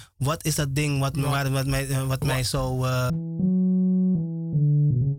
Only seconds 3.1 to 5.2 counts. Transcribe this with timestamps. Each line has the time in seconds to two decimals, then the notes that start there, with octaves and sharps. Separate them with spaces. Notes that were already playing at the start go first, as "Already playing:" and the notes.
Already playing: E3
3.39 F#3
4.15 E3
4.53 D3
4.90 B2
5.01 C#3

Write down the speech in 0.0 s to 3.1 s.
wat is dat ding wat, wat, wat mij, wat mij zo